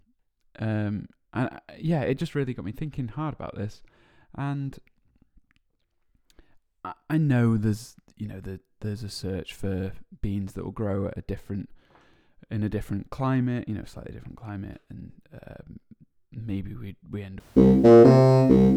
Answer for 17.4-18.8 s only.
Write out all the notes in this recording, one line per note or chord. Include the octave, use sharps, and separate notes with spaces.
C2
A#2
C3
C2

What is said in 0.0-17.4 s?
Um, and yeah, it just really got me thinking hard about this. And I, I know there's, you know, the, there's a search for beans that will grow at a different in a different climate, you know, slightly different climate, and um, maybe we we end